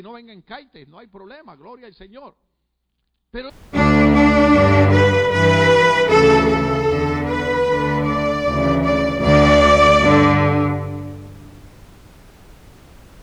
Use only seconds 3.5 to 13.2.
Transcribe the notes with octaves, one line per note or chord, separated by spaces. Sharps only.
D2 D3 D4
D4
G2 D3
B4
G2 E3 B4
D2 C#3 E3 A4
A4
E2 D3
B4
D2 D3
D5
D2 C#3 E3
D5
D2 D3 D5
G2 D3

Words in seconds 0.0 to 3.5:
no venga en kaites, no hay problema, gloria al Señor. Pero